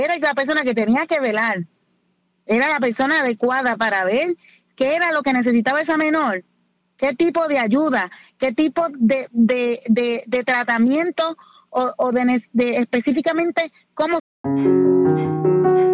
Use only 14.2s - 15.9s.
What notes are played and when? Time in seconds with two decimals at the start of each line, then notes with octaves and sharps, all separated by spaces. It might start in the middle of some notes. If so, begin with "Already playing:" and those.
14.44 C#3
14.65 F#3
14.85 F#3
15.05 D#3
15.25 D#3
15.44 F#3
15.64 F#4